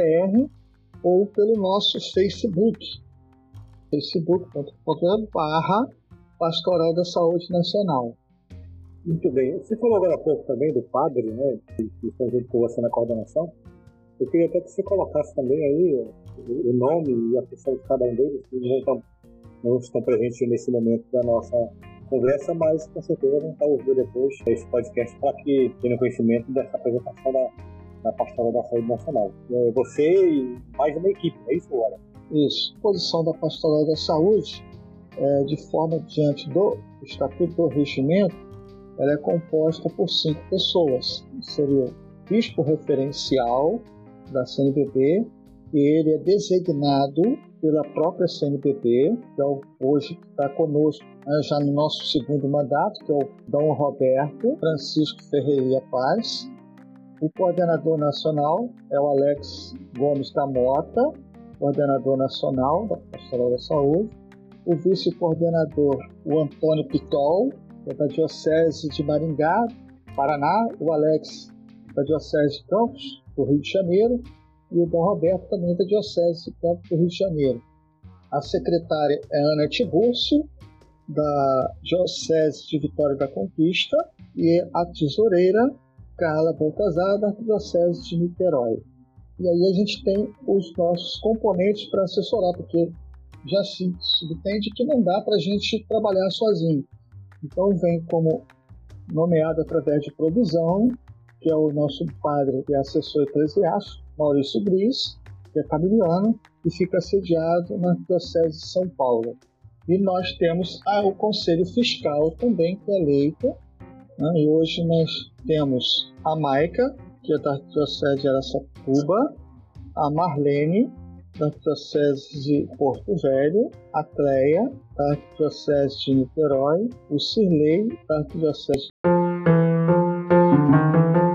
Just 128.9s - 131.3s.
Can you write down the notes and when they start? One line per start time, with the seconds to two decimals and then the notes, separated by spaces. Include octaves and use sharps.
129.04 F3
129.46 E3
129.88 F3
130.30 F3
130.52 D3
130.69 D3
130.73 D#3
130.94 E3
131.14 F3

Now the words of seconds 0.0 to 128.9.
ou pelo nosso Facebook, facebook.com barra Pastoral da Saúde Nacional. Muito bem. Você falou agora há pouco também do padre, né, que, que foi junto com você na coordenação. Eu queria até que você colocasse também aí o nome e a pessoa de cada um deles, que não estão, não estão presentes nesse momento da nossa conversa, mas com certeza vão estar ouvindo depois esse podcast para que tenham conhecimento dessa apresentação da, da Pastoral da Saúde Nacional. É, você e mais uma equipe, é isso, Laura? Isso. Posição da Pastoral da Saúde, é, de forma diante do Estatuto do Regimento, ela é composta por cinco pessoas. Seria o bispo referencial da e ele é designado pela própria CNBB, que é o, hoje está conosco já no nosso segundo mandato, que é o Dom Roberto Francisco Ferreira Paz. O coordenador nacional é o Alex Gomes da Mota, coordenador nacional da Pastoral da Saúde. O vice-coordenador, o Antônio Pitol, é da Diocese de Maringá, Paraná. O Alex, da Diocese de Campos, do Rio de Janeiro e o Dom Roberto também da Diocese de Campos do Rio de Janeiro. A secretária é Ana Tiburcio da Diocese de Vitória da Conquista, e a tesoureira Carla Baltazar, da Diocese de Niterói. E aí a gente tem os nossos componentes para assessorar, porque já se subtende que não dá para a gente trabalhar sozinho. Então vem como nomeado através de provisão, que é o nosso padre e assessor eclesiástico, Maurício Gris, que é camiliano, e fica sediado na Diocese de São Paulo. E nós temos ah, o Conselho Fiscal também, que é eleito, né? e hoje nós temos a Maica, que é da Diocese de Araçatuba, a Marlene, da Diocese de Porto Velho, a Cleia, da Diocese de Niterói, o Cirlei, da Diocese